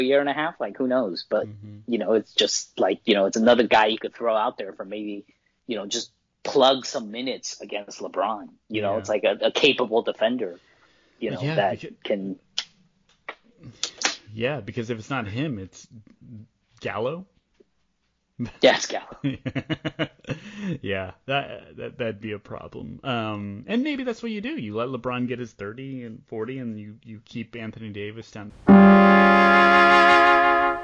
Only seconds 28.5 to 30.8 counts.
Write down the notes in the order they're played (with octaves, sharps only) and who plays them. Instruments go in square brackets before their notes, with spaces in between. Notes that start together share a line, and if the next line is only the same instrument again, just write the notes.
[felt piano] G3 [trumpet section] C#4 F4 G#4